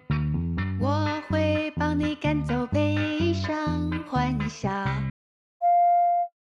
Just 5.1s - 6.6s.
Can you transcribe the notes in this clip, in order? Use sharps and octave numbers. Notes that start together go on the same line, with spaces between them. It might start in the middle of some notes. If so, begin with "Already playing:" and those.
F5